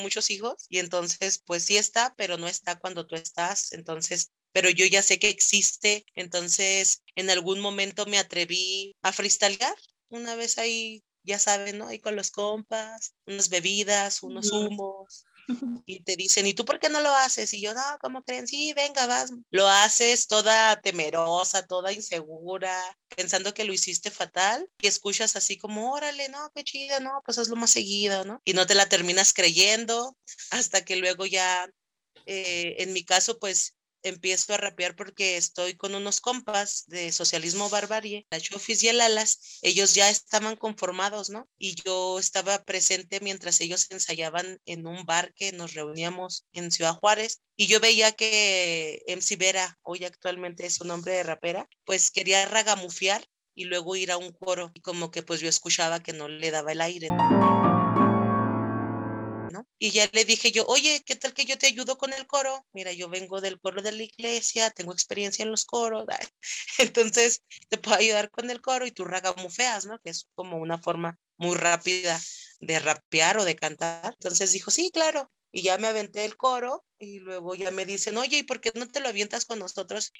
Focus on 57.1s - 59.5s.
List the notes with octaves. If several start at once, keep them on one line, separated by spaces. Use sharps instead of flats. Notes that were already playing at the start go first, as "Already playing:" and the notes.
Already playing: A#1 A5
A#5
A2 G3
C#6
A#1 D6
A2 G3 C#6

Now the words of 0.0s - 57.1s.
muchos hijos y entonces pues sí está, pero no está cuando tú estás, entonces pero yo ya sé que existe, entonces en algún momento me atreví a freestylear, una vez ahí, ya saben, ¿no? Ahí con los compas, unas bebidas, unos humos, y te dicen, ¿y tú por qué no lo haces? Y yo, no, ¿cómo creen? Sí, venga, vas. Lo haces toda temerosa, toda insegura, pensando que lo hiciste fatal, y escuchas así como, órale, no, qué chido, no, pues hazlo más seguido, ¿no? Y no te la terminas creyendo hasta que luego ya, eh, en mi caso, pues empiezo a rapear porque estoy con unos compas de Socialismo Barbarie, la Chofis y el Alas, ellos ya estaban conformados, ¿no? Y yo estaba presente mientras ellos ensayaban en un bar que nos reuníamos en Ciudad Juárez y yo veía que MC Vera, hoy actualmente es su nombre de rapera, pues quería ragamufiar y luego ir a un coro y como que pues yo escuchaba que no le daba el aire,